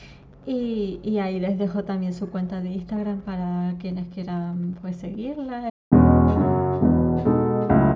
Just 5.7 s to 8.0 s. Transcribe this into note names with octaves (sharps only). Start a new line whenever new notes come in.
E1 E2 B2 G#3 C#4
F#2 C#3 F#3
E1 E2 B2
B2 G#3 D#4 A4
C#2 C#3 F#3 A3 E4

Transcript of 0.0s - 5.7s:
Y, y, ahí les dejo también su cuenta de Instagram para quienes quieran pues seguirla,